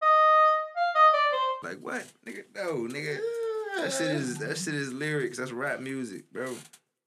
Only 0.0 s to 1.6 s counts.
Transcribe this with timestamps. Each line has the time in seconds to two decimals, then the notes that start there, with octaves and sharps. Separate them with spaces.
0.02 D#5
0.76 F5
0.95 D#5
1.14 D5
1.32 C5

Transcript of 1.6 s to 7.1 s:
Like what, nigga? No, nigga. That shit is that shit is lyrics. That's rap music, bro.